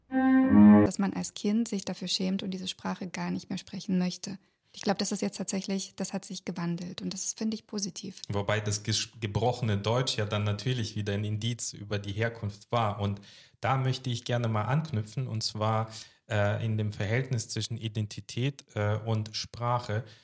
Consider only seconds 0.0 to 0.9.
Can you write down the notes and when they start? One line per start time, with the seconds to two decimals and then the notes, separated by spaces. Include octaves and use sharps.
0.13 C4
0.48 G#2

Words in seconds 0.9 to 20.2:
dass man als Kind sich dafür schämt und diese Sprache gar nicht mehr sprechen möchte. Ich glaube, das ist jetzt tatsächlich, das hat sich gewandelt und das finde ich positiv. Wobei das gebrochene Deutsch ja dann natürlich wieder ein Indiz über die Herkunft war. Und da möchte ich gerne mal anknüpfen und zwar äh, in dem Verhältnis zwischen Identität äh, und Sprache.